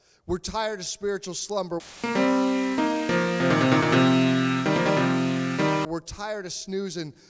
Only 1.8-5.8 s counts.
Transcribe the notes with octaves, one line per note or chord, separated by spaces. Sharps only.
A#3
G3 C4
A#3 D#4
F3 A#3
C3 F3
A#2 D#3
C3
A#2 D#3
A#2 D#3
C3 F3
D#3 G3
F3 A#3
D#3 G3
C3 F3
D#3 G3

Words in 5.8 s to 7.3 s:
We're tired of snoozing.